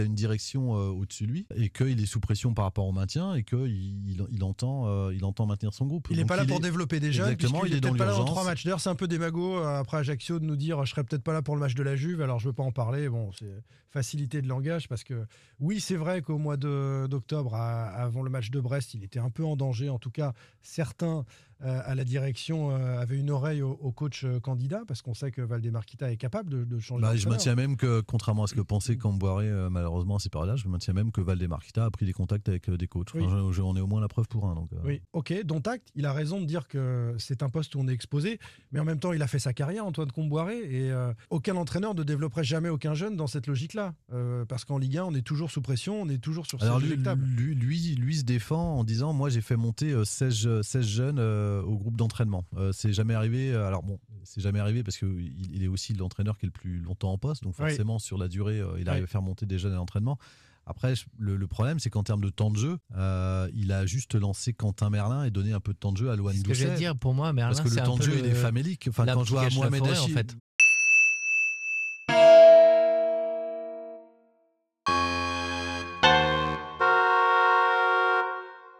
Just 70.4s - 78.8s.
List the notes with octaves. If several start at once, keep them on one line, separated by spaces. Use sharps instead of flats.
E7
A#3 E4
F2 G#5 C#6 G6
D#2 C5 F#5 A5
F#4 A#4 C5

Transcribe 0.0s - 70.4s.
a une direction euh, au-dessus de lui et qu'il est sous pression par rapport au maintien et qu'il il, il entend, euh, il entend maintenir son groupe. Il n'est pas là pour est- développer des jeunes. Exactement, puisqu'il il est dans peut-être pas là dans trois matchs. D'ailleurs, c'est un peu démago euh, après Ajaccio de nous dire je serai peut-être pas là pour le match de la Juve, alors je veux pas en parler. Bon, c'est facilité de langage parce que oui, c'est vrai qu'au mois d'octobre, avant le match de Brest, il était un peu en danger. En tout cas, certains euh, à la direction avaient une oreille au, au coach candidat parce qu'on sait que Valdemarquita est capable de, de changer. Bah, je maintiens même que, contrairement à ce que pensait Camboiré, euh, malheureusement, c'est par là, je maintiens même que Valdemarquita a pris des contacts avec euh, des coachs. Oui. Enfin, je- je- on est au moins la preuve pour un. Donc, euh, Oui, ok, dont acte. Il a raison de dire que c'est un poste où on est exposé, mais en même temps, il a fait sa carrière, Antoine Comboiré, et euh, aucun entraîneur ne développerait jamais aucun jeune dans cette logique-là. Parce qu'en Ligue 1, on est toujours sous pression, on est toujours sur Alors ses lui, lui, lui, lui se défend en disant moi j'ai fait monter euh, 16, je- 16 jeunes au groupe d'entraînement. C'est jamais arrivé. Alors bon, c'est jamais arrivé parce que il, il est aussi l'entraîneur qui est le plus longtemps en poste, donc Oui. forcément sur la durée euh, il arrive Oui. à faire monter des jeunes à l'entraînement. Après, le, le problème, c'est qu'en termes de temps de jeu, euh, il a juste lancé Quentin Merlin et donné un peu de temps de jeu à Loan Ce que Doucet. dire, pour moi, Merlin, Parce que c'est le temps de jeu, il est famélique. Enfin, quand je vois la Mohamed forêt, Hachi, en fait.